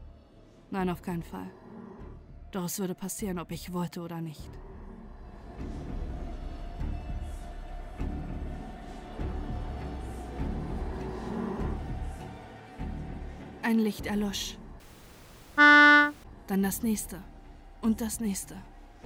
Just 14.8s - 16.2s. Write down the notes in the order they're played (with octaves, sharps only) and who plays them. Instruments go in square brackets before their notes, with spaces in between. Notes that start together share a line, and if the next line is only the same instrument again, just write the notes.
[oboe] D4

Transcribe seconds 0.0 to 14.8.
Nein, auf keinen Fall. Doch es würde passieren, ob ich wollte oder nicht. Ein Licht erlosch,